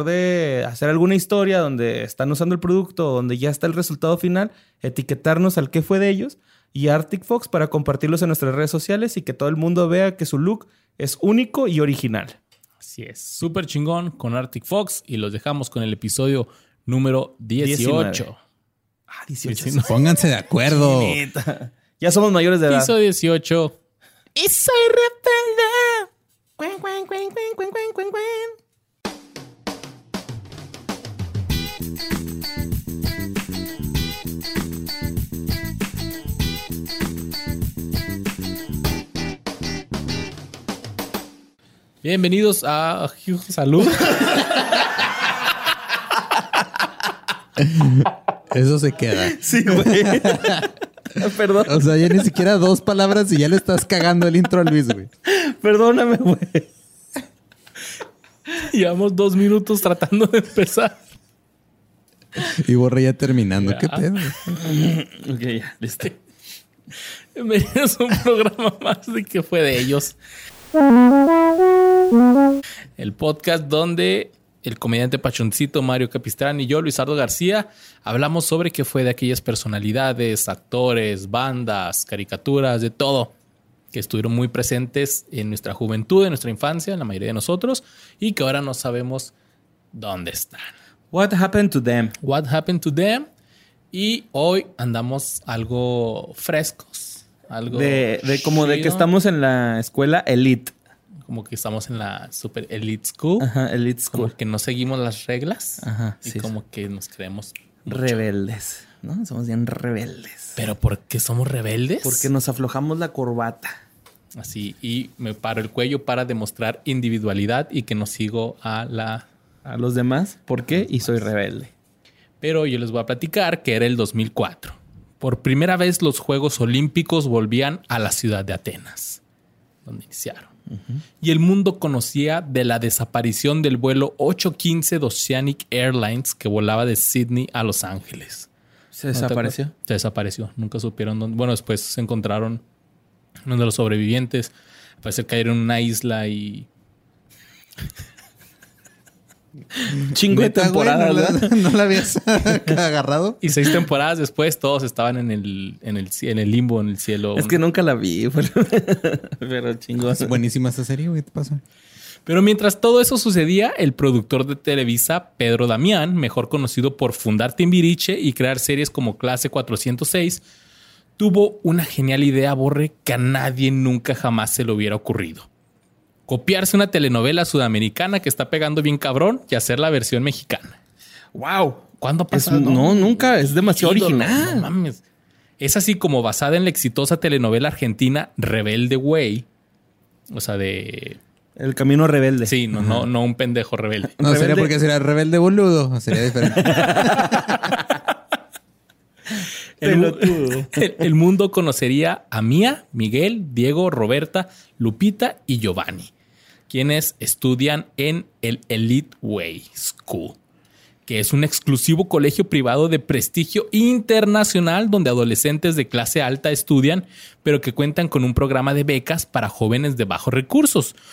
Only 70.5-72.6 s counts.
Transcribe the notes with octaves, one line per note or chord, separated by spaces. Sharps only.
D#4
C#4
A#3
B3
C#4
E4
F#4
A#3
B3
C#4